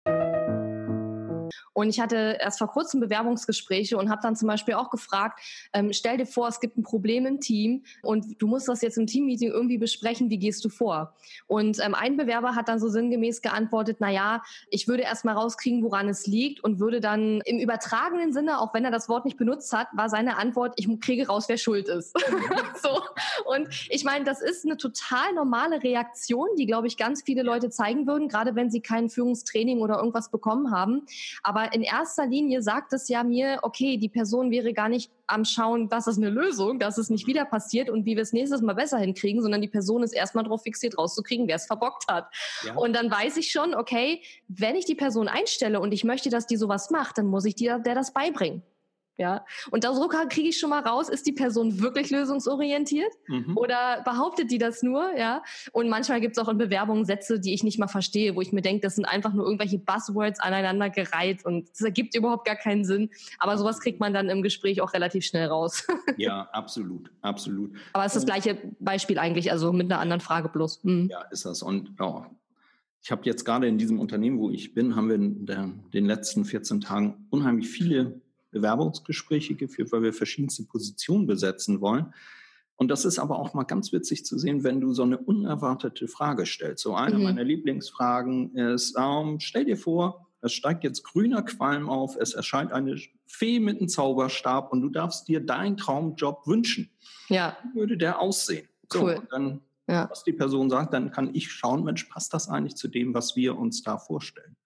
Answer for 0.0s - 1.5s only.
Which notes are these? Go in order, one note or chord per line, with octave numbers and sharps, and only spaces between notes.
E3 D#5
E5
D#5
A2
A2
E3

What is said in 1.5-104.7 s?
Und ich hatte erst vor kurzem Bewerbungsgespräche und habe dann zum Beispiel auch gefragt, ähm, stell dir vor, es gibt ein Problem im Team und du musst das jetzt im Teammeeting irgendwie besprechen, wie gehst du vor? Und ähm, ein Bewerber hat dann so sinngemäß geantwortet, na ja, ich würde erstmal rauskriegen, woran es liegt und würde dann im übertragenen Sinne, auch wenn er das Wort nicht benutzt hat, war seine Antwort, ich kriege raus, wer schuld ist. so. Und ich meine, das ist eine total normale Reaktion, die, glaube ich, ganz viele Leute zeigen würden, gerade wenn sie kein Führungstraining oder irgendwas bekommen haben. Aber in erster Linie sagt es ja mir, okay, die Person wäre gar nicht am Schauen, was ist eine Lösung, dass es nicht wieder passiert und wie wir es nächstes Mal besser hinkriegen, sondern die Person ist erstmal darauf fixiert, rauszukriegen, wer es verbockt hat. Ja. Und dann weiß ich schon, okay, wenn ich die Person einstelle und ich möchte, dass die sowas macht, dann muss ich dir der das beibringen. Ja, und so kriege ich schon mal raus, ist die Person wirklich lösungsorientiert mhm. oder behauptet die das nur? Ja, und manchmal gibt es auch in Bewerbungen Sätze, die ich nicht mal verstehe, wo ich mir denke, das sind einfach nur irgendwelche Buzzwords aneinander gereiht und das ergibt überhaupt gar keinen Sinn. Aber sowas kriegt man dann im Gespräch auch relativ schnell raus. ja, absolut, absolut. Aber es ist das gleiche Beispiel eigentlich, also mit einer anderen Frage bloß. Mhm. Ja, ist das. Und oh, ich habe jetzt gerade in diesem Unternehmen, wo ich bin, haben wir in der, den letzten 14 Tagen unheimlich viele Bewerbungsgespräche geführt, weil wir verschiedenste Positionen besetzen wollen. Und das ist aber auch mal ganz witzig zu sehen, wenn du so eine unerwartete Frage stellst. So eine mhm. meiner Lieblingsfragen ist, ähm, stell dir vor, es steigt jetzt grüner Qualm auf, es erscheint eine Fee mit einem Zauberstab und du darfst dir deinen Traumjob wünschen. Ja. Wie würde der aussehen? So, cool. dann, ja. was die Person sagt, dann kann ich schauen, Mensch, passt das eigentlich zu dem, was wir uns da vorstellen?